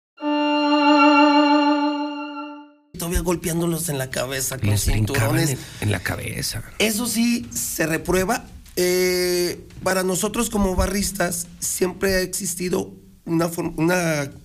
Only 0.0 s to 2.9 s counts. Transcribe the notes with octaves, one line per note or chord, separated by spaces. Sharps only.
D4 F6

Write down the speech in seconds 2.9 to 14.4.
todavía golpeándolos en la cabeza con Les cinturones. en, en la cabeza. Eso sí se reprueba. Eh, para nosotros como barristas siempre ha existido una, una